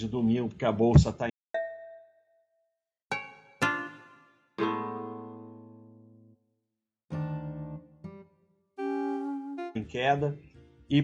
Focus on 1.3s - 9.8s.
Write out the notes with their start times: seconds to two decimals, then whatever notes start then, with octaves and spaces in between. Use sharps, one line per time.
1.54 E5
3.11 C#5 G#5
3.62 D4 F4
4.58 A2 G#3 A3 B3
7.10 D2 D#3 D4 A5
8.04 G3
8.79 C#4 G4
9.58 F4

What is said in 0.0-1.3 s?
de domingo porque a bolsa está